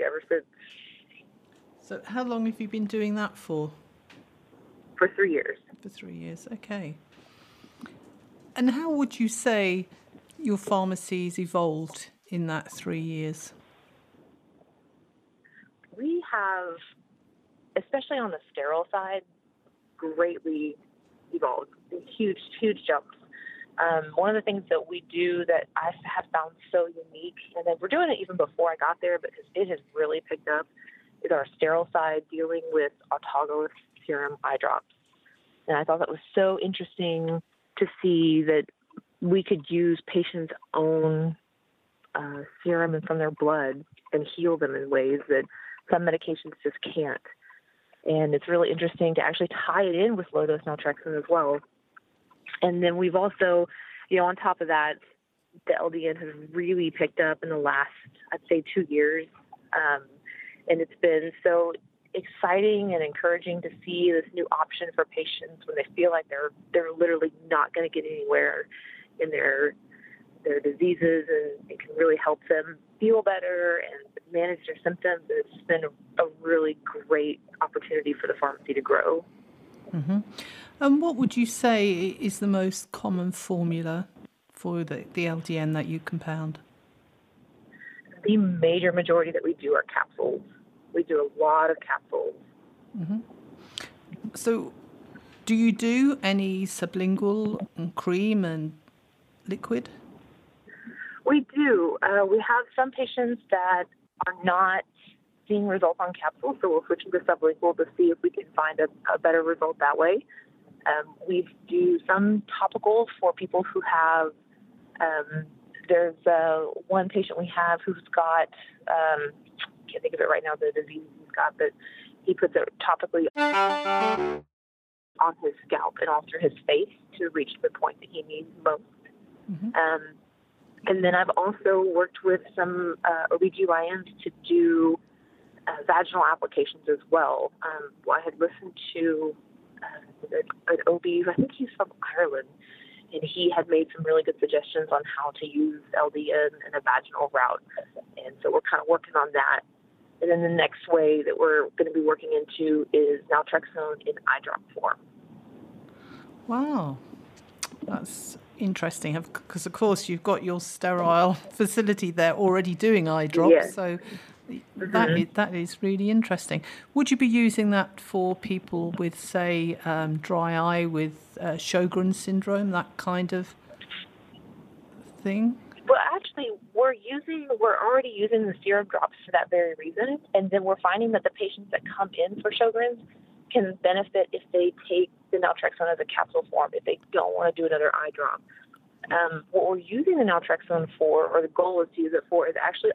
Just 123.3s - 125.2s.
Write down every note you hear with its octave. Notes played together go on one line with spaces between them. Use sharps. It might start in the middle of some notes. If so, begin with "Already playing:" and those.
D4
G3
D4
G3
A3
D2